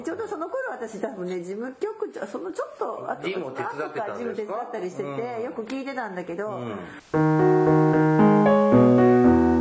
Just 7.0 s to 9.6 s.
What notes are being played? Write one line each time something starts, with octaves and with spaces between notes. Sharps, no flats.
D#3
F#4
D#3
D#3
G#3
C#5
B2
F#4
E2